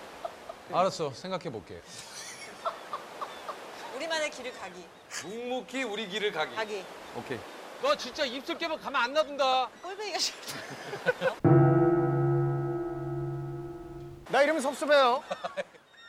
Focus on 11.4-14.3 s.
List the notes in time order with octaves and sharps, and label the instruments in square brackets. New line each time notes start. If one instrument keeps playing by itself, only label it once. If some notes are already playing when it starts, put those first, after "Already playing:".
[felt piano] C#2 E3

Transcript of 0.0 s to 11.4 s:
알았어 생각해 볼게 우리만의 길을 가기. 묵묵히 우리 길을 가기 가기. 오케이 너 진짜 입술 깨면 가만 안 놔둔다 싫어.